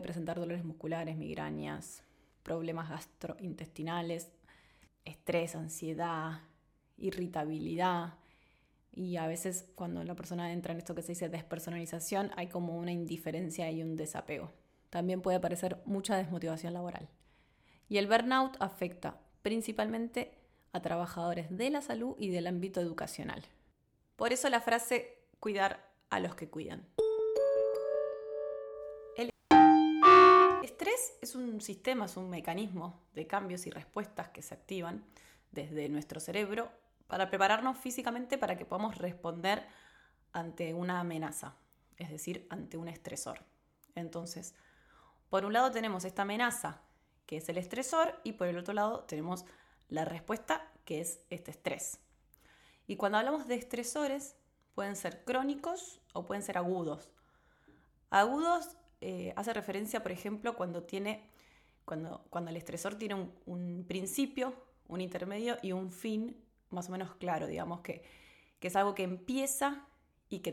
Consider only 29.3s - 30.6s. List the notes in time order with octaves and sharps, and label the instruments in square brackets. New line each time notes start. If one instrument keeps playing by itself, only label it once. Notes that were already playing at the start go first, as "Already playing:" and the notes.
[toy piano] D#4 [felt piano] G5
[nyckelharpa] F4 F#4 [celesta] D6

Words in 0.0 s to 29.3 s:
presentar dolores musculares, migrañas, problemas gastrointestinales, estrés, ansiedad, irritabilidad. Y a veces cuando la persona entra en esto que se dice despersonalización, hay como una indiferencia y un desapego. También puede aparecer mucha desmotivación laboral. Y el burnout afecta principalmente a trabajadores de la salud y del ámbito educacional. Por eso la frase cuidar a los que cuidan. El